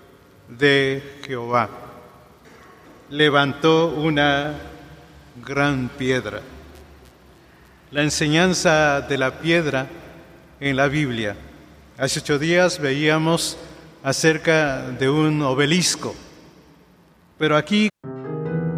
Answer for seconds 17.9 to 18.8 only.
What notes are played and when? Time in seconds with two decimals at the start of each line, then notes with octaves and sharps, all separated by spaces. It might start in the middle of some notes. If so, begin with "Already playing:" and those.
18.04 C3
18.24 D#3 G#4
18.45 E2 B4